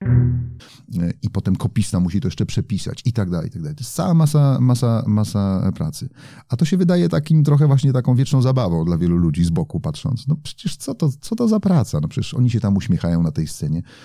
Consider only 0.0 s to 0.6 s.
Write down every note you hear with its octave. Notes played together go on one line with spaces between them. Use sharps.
E2 B2 G3